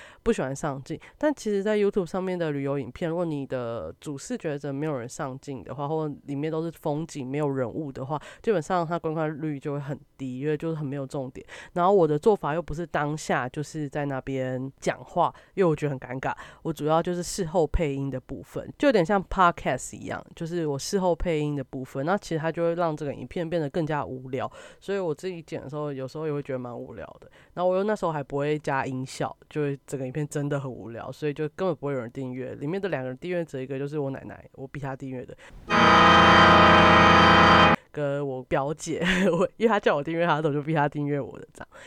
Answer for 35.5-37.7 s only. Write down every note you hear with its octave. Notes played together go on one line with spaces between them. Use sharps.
F2 A#2 E3 G#3 D#5 G6